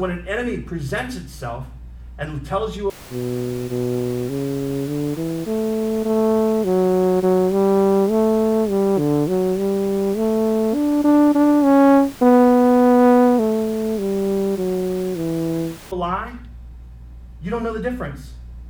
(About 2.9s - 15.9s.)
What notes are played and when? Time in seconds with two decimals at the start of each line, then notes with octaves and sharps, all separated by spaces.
3.12 B2
3.70 B2
4.29 C#3
4.87 D3
5.17 E3
5.46 A3
6.05 A3
6.64 F#3
7.23 F#3
7.52 G3
8.10 A3
8.69 G3
8.98 D3
9.28 F#3
9.58 G3
10.17 A3
10.75 D4
11.04 D4
11.35 D4
11.64 C#4
12.22 B3
13.39 A3
13.98 G3
14.58 F#3
15.16 E3